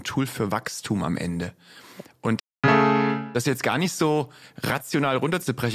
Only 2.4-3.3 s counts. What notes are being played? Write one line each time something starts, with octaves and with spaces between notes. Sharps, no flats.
C#3 A3